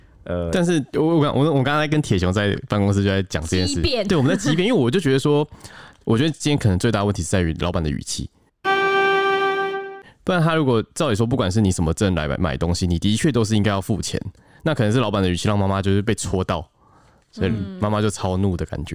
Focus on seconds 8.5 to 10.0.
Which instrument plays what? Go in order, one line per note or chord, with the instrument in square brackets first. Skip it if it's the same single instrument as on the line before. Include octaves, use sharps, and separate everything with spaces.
[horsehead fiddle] G4